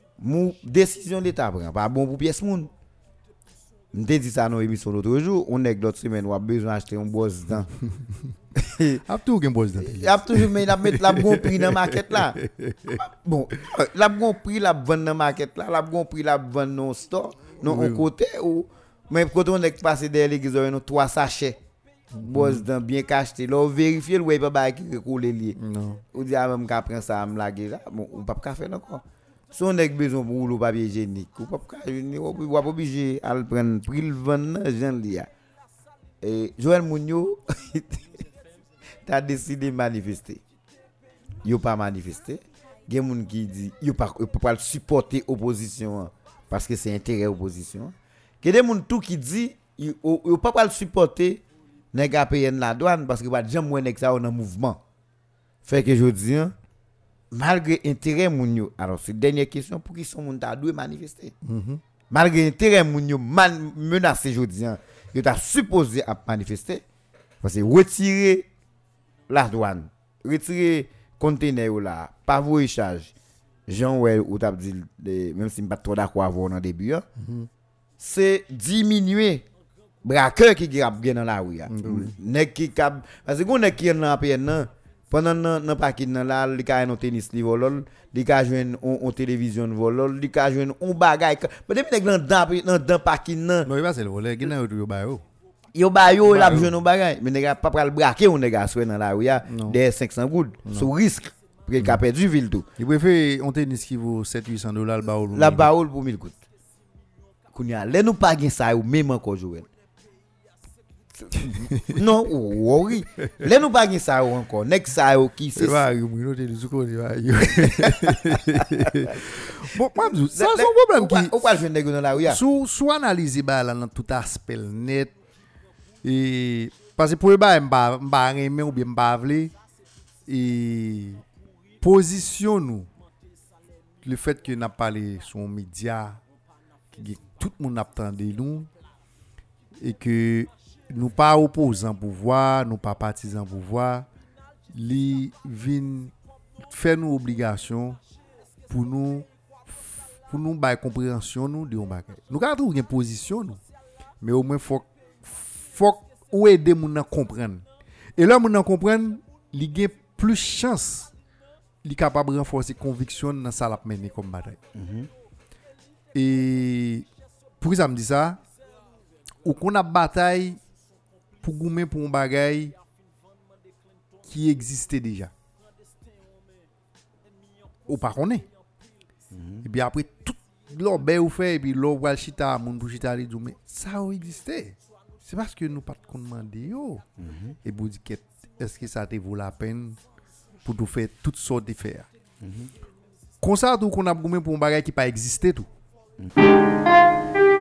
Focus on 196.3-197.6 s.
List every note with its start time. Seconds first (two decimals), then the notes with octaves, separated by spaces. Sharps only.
196.37 D3 G#3 D#4 G4
196.86 F4
197.35 G4